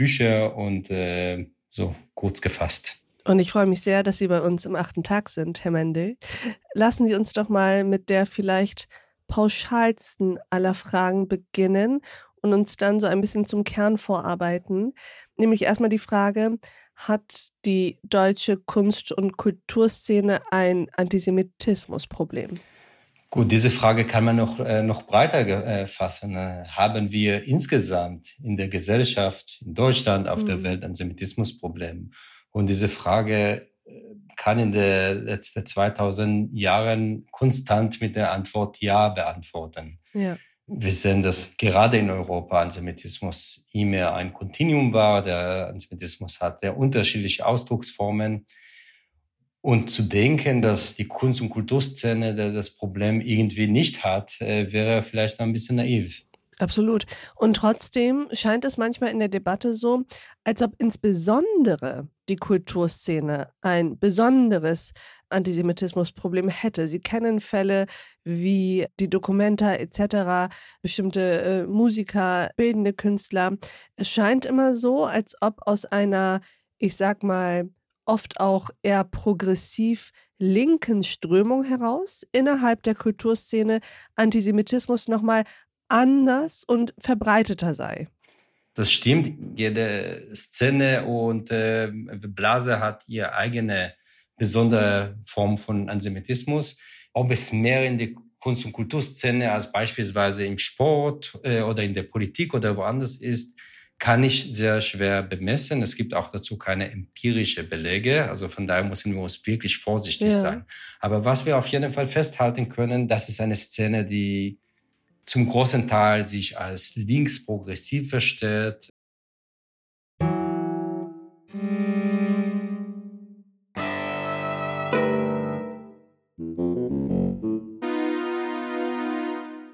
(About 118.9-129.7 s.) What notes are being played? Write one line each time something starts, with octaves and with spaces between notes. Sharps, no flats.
E3 F#3
G3 G#3
G2 D3 E5
A3 D#4 G4 A#4 B4
E2
F2
B2
C#2
F#1
A2
B3 D#4 F4